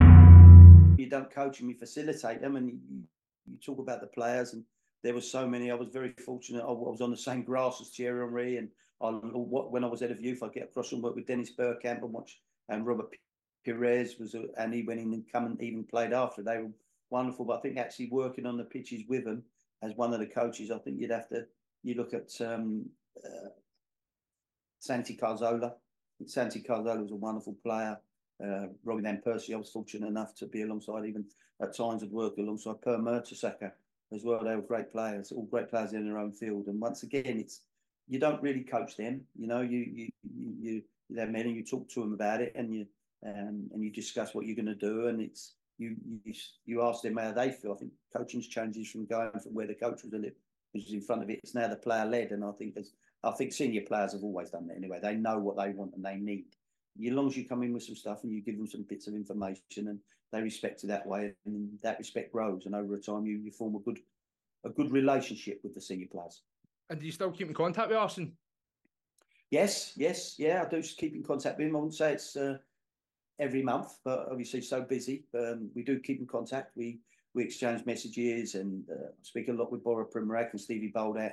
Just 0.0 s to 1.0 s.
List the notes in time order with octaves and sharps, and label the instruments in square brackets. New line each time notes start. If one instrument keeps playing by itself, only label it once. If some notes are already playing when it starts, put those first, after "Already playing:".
[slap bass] F2 D3 B3